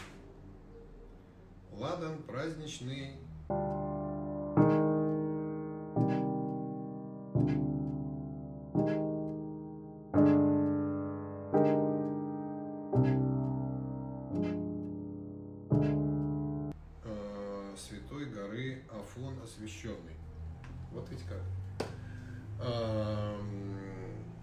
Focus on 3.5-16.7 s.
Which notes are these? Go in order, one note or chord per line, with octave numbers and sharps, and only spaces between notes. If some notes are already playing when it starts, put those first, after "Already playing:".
Already playing: D2 D3 G3 D4 F4
D#3 G#3 D#4
C3 D#3 G3
D2 C3 G3 D4 F4
D#3 G#3 D#4 G4
G2 D3 G#3 D4
D3 G#3 D#4 G4 A#4
C2 C3 G3 D4 G4
G2 F3 G#3
D2 D3 G#3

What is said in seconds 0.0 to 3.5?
Ладан праздничный